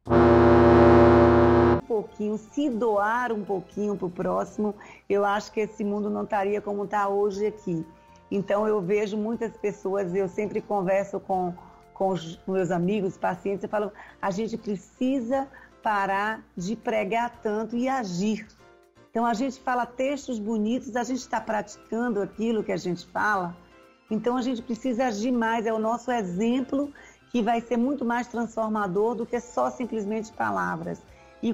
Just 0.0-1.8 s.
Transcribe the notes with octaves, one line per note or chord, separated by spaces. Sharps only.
E2 A#2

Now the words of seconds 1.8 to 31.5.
pouquinho, se doar um pouquinho para o próximo, eu acho que esse mundo não estaria como está hoje aqui. Então eu vejo muitas pessoas, eu sempre converso com, com os meus amigos, pacientes, e falo, a gente precisa parar de pregar tanto e agir. Então a gente fala textos bonitos, a gente está praticando aquilo que a gente fala. Então a gente precisa agir mais, é o nosso exemplo que vai ser muito mais transformador do que só simplesmente palavras. E